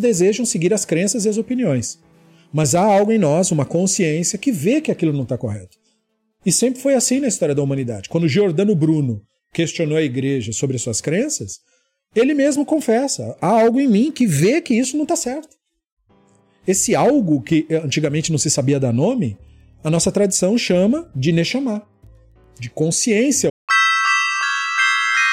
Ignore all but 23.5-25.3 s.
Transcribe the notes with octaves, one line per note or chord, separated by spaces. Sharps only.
C#6 E6 G6 B6 E7
D6 G6 B6 E7
D6 F6 G#6
G6 C7 E7 G7
F6 A#6 D#7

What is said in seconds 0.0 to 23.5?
desejam seguir as crenças e as opiniões. Mas há algo em nós, uma consciência, que vê que aquilo não está correto. E sempre foi assim na história da humanidade. Quando Giordano Bruno questionou a igreja sobre as suas crenças, ele mesmo confessa: há algo em mim que vê que isso não está certo. Esse algo que antigamente não se sabia dar nome, a nossa tradição chama de Neshama. De consciência,